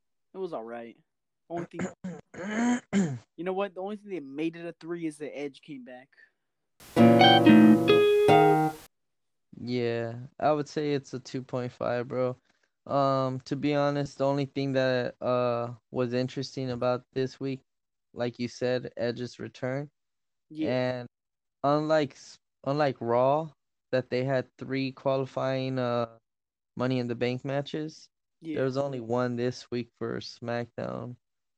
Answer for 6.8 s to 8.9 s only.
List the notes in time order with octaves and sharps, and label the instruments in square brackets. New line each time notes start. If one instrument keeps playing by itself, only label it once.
[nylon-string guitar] A#2 C#3 E3
[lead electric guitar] F#5 G5
A3 D#4
G#4
[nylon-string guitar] D#3 F5